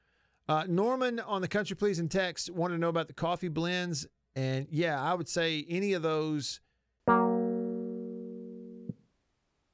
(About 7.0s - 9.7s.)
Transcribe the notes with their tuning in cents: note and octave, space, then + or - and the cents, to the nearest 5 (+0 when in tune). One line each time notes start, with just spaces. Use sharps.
F#3 +30 A#3 +0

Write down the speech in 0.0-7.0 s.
Uh, Norman on the Country Pleasing text wanted to know about the coffee blends, and yeah, I would say any of those